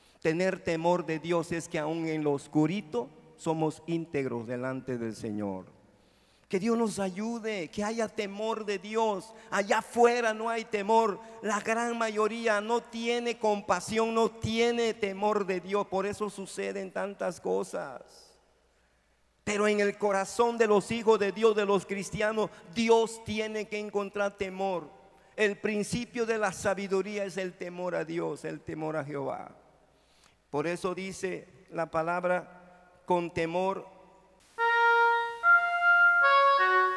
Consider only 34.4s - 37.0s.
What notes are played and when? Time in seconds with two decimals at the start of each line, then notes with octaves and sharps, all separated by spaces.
34.59 A#4
35.44 F5
36.23 C#5
36.59 F#4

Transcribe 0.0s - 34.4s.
Tener temor de Dios es que aún en lo oscurito somos íntegros delante del Señor. Que Dios nos ayude, que haya temor de Dios. Allá afuera no hay temor. La gran mayoría no tiene compasión, no tiene temor de Dios. Por eso suceden tantas cosas. Pero en el corazón de los hijos de Dios, de los cristianos, Dios tiene que encontrar temor. El principio de la sabiduría es el temor a Dios, el temor a Jehová. Por eso dice la palabra, con temor